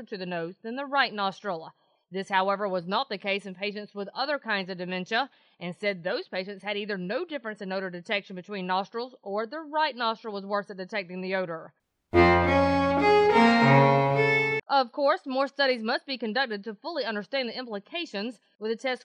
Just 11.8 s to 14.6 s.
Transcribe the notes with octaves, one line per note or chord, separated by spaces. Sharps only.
F2 F3 C4
C#4
G#4
A#3 C4 A#4
C#3
A4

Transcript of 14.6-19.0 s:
Of course, more studies must be conducted to fully understand the implications, with the test